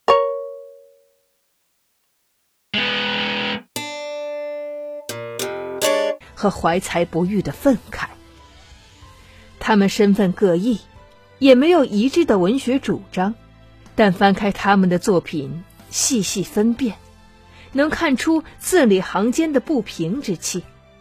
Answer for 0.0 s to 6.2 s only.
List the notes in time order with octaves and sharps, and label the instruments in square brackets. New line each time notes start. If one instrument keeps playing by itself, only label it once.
[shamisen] A#4 C#5
[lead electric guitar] G#3 B3
[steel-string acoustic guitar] D4
A#2
F2 C3
G#3 D4 C#5 D5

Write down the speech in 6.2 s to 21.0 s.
和怀才不遇的愤慨。他们身份各异，也没有一致的文学主张，但翻开他们的作品，细细分辨，能看出字里行间的不平之气，